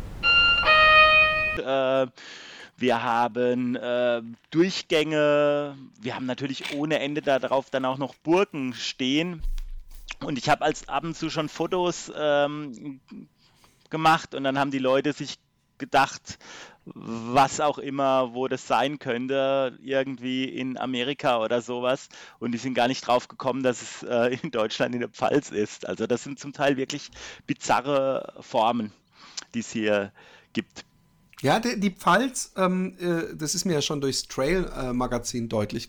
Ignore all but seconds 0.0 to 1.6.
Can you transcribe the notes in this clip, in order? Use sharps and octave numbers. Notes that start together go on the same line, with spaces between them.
F6
D#5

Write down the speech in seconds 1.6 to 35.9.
Äh, wir haben äh, Durchgänge. Wir haben natürlich ohne Ende darauf dann auch noch Burgen stehen. Und ich habe als ab und zu schon Fotos ähm, gemacht und dann haben die Leute sich gedacht, was auch immer, wo das sein könnte, irgendwie in Amerika oder sowas. Und die sind gar nicht drauf gekommen, dass es äh, in Deutschland in der Pfalz ist. Also das sind zum Teil wirklich bizarre Formen, die es hier gibt. Ja, die, die Pfalz, ähm, äh, das ist mir ja schon durchs Trail-Magazin äh, deutlich